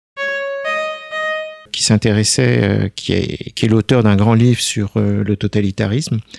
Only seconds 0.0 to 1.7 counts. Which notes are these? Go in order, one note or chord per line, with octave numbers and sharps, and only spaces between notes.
C#5
D#5
D#5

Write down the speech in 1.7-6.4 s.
qui s'intéressait, euh, qui est, l'auteur d'un grand livre sur euh, le totalitarisme,